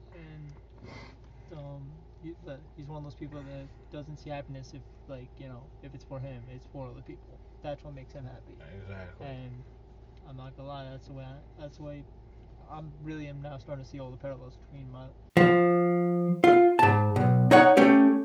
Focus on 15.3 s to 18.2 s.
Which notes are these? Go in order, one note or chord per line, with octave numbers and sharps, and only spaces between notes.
F3
F4
G#2 A5
B1
D#4 C#5 F#5
A3 C#4 G4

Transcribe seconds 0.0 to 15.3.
and um, he, he's one of those people that doesn't see happiness if, like, you know, if it's for him, it's for other people. That's what makes him happy. exactly And I'm not gonna lie, that's the way. I, that's the way. I'm really am now starting to see all the parallels between my,